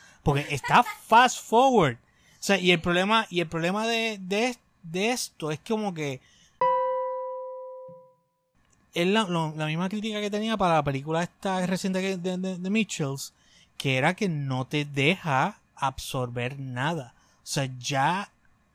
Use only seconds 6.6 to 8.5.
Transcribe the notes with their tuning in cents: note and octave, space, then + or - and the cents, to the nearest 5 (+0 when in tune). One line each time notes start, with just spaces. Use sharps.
C5 -20 B5 +0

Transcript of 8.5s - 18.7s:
es la, la misma crítica que tenía para la película esta reciente de, de, de Mitchells, que era que no te deja absorber nada. O sea, ya,